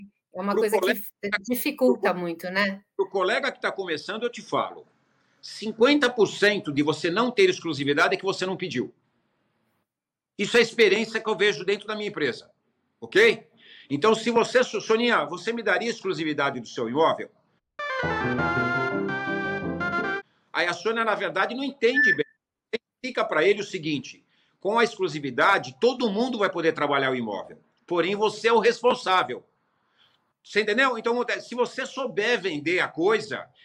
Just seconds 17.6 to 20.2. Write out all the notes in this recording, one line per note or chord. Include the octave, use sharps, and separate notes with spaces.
D5
C5
E2 B4
A4
B2 A3 G4
E2 F4
B2 A3
C3
E3 G3 D4
C3 G4
E3 G3 D4
G1
F2 E3 A3 C4
G1 F4
F4
E3 A3 C4
G4